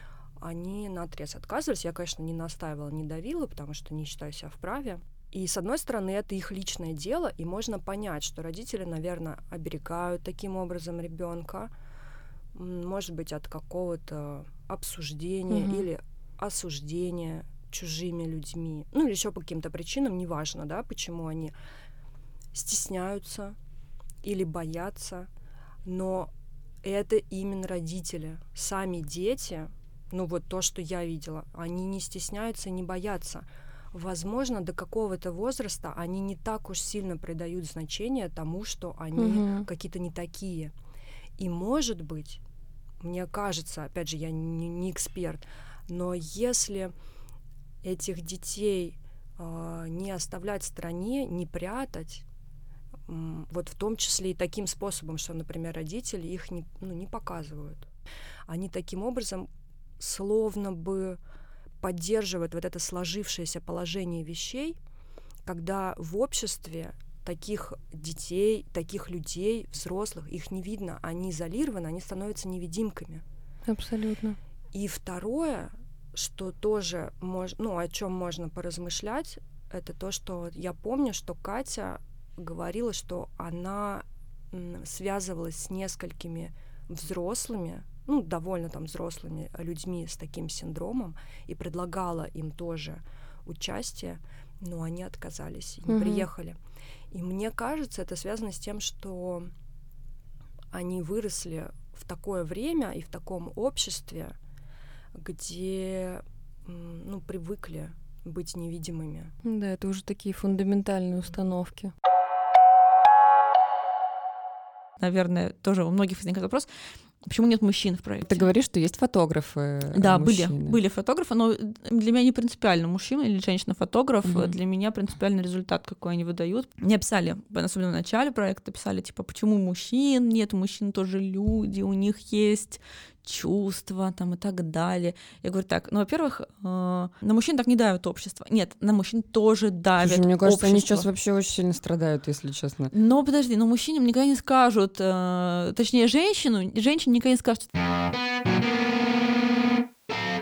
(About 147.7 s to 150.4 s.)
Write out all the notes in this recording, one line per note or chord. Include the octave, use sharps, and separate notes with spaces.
F2
B3
A#2 F#3
A#3 B3
A4 F5